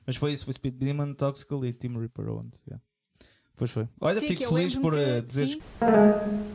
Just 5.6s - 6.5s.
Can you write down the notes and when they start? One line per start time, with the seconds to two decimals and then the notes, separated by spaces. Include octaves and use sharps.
5.82 A#3
5.88 A3
5.94 G#3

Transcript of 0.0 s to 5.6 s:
Mas foi isso, foi Speed Demon, Toxical e Team Reaper Owned. yeah. Pois foi. Olha, Sim, fico eu feliz por que- eh, dizeres sim.